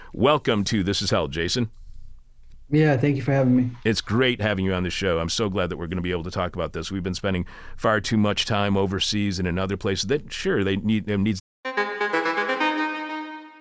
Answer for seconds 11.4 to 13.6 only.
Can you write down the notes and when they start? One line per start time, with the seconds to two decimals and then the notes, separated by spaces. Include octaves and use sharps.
11.65 C4
11.77 G#3
12.00 G#3
12.13 E3
12.25 E3
12.37 G#3
12.48 C4
12.60 D#4
12.77 D#4
12.93 D#4
13.09 D#4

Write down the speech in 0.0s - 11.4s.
Welcome to This Is Hell, Jason. Yeah, thank you for having me. It's great having you on the show. I'm so glad that we're going to be able to talk about this. We've been spending far too much time overseas and in other places that sure they need them needs